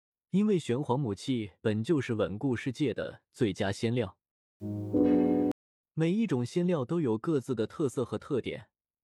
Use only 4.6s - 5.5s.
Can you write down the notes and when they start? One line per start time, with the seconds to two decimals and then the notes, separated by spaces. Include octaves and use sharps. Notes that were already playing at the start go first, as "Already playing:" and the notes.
Already playing: G#2 F#3
4.93 F#3 B3 D4 G#4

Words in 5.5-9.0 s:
每一种仙料都有各自的特色和特点，